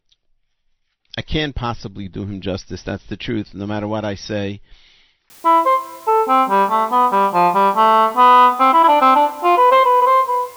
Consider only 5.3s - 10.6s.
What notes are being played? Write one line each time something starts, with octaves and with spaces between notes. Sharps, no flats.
E4
C5
A4
C4
G3
A3
B3
G3
F3
G3
A3
B3
C4
E4
E4
D4
C4
D4
F4
B4
C5
B4
B4
C5
B4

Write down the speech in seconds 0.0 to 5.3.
I can't possibly do him justice. That's the truth, no matter what I say.